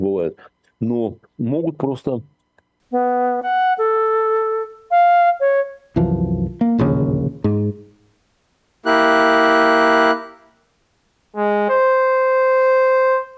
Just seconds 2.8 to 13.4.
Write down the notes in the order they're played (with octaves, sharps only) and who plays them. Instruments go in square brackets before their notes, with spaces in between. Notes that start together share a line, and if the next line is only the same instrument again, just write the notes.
[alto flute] B3
F#5
A4
F5
C#5
[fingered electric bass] C2 F#2 E3 F3
A#3
D1 A#1 D#2 C#3
G#2
[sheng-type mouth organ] A#3 E4 G4 F#6
[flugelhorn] G#3
C5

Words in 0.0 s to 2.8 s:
бывает. Но могут просто